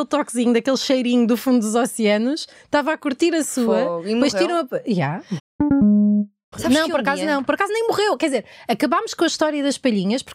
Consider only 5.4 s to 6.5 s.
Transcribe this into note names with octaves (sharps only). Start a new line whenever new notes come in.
D4
C#4
G#3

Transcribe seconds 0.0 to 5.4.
toquezinho, daquele cheirinho do fundo dos oceanos, estava a curtir a sua. Fogo. E depois tiram a. Yeah.